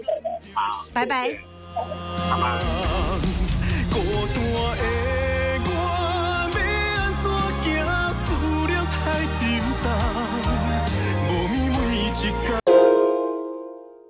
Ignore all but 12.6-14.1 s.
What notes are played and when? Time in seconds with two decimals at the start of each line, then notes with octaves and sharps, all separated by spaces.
12.67 E4 F4 G#4 A#4 C5